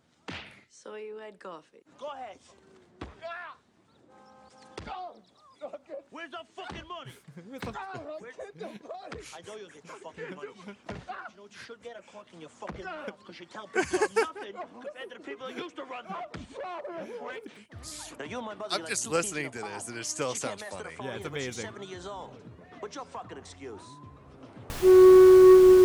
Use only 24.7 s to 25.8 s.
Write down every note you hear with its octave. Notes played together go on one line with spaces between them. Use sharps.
F#4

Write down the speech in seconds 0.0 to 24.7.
So you had coffee. Go ahead. Ah! Oh, I'll get, Where's the fucking money? oh, I'll get the money. I know you'll get the fucking money. You know what you should get? A cork in your fucking mouth because you tell people nothing compared to the people that used to run them. Prick. Now you and my mother. I'm are like just listening to this, and it still She sounds funny. Yeah, it's either, but she's amazing. 70 years old. What's your fucking excuse?